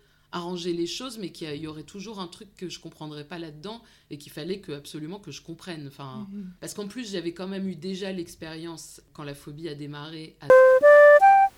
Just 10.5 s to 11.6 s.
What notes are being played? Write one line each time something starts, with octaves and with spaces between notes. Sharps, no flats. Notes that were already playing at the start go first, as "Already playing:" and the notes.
Already playing: C5
D5
G5